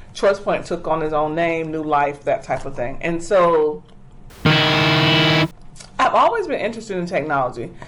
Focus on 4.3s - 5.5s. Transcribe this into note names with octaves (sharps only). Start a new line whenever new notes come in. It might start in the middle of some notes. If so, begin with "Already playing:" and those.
D#3 E4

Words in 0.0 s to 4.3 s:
ChoicePoint took on its own name, new life, that type of thing. And so